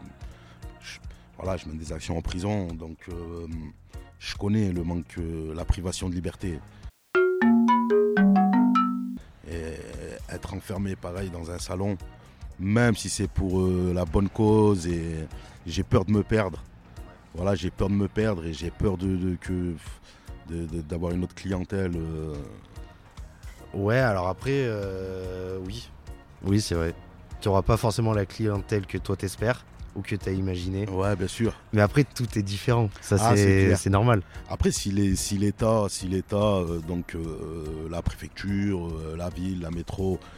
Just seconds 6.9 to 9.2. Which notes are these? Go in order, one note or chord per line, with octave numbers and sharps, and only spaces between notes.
F#4
A#3
B5
G#4
G3
F#5
B3
E6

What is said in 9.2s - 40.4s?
Et être enfermé pareil dans un salon, même si c'est pour euh, la bonne cause, et j'ai peur de me perdre. Voilà, j'ai peur de me perdre et j'ai peur de, que d'avoir une autre clientèle. Ouais, alors après, oui, oui, c'est vrai. Tu n'auras pas forcément la clientèle que toi t'espères ou que tu as imaginé. Ouais, bien sûr. Mais après, tout est différent. Ça, ah, c'est normal. Après, si l'État, si l'État, euh, donc euh, la préfecture, euh, la ville, la métro,